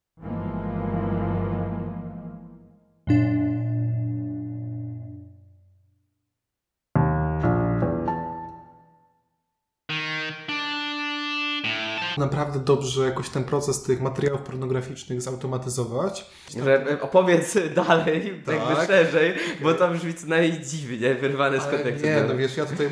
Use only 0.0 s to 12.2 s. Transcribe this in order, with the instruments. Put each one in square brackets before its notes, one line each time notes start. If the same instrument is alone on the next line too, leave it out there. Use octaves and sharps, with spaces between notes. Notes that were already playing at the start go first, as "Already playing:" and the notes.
[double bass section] G1 E3 F3 G#3 A#3
[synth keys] F#2 A#2 D4
[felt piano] D#2
A#1
E2
A5
[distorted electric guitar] D#3
D4
A2
C5 A5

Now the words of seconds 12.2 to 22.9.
naprawdę dobrze jakoś ten proces tych materiałów pornograficznych zautomatyzować. Że e, opowiedz dalej, Tak. jakby szerzej, bo to brzmi co najmniej dziwnie, wyrwane z kontekstu. nie, no wiesz, ja tutaj